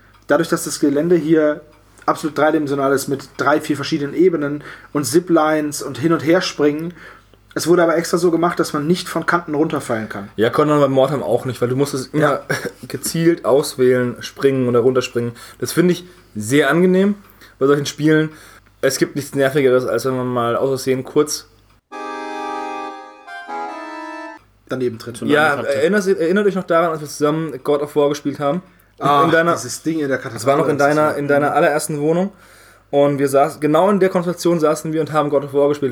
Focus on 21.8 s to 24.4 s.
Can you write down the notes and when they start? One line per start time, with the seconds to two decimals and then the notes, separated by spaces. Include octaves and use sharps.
21.92 C4 D#4 G4 G#4 G#5 D6
23.27 F5 G5 C6
23.48 B3 C#4 E4 G#4
23.68 D#4 E4 E5 A5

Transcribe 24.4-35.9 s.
Daneben tritt. Ja, erinnert, erinnert euch noch daran, als wir zusammen God of War gespielt haben? Ah, in deiner, dieses Ding in der Kathedrale. das war noch in deiner, in deiner allerersten Wohnung. Und wir saßen, genau in der Konstellation saßen wir und haben God of War gespielt.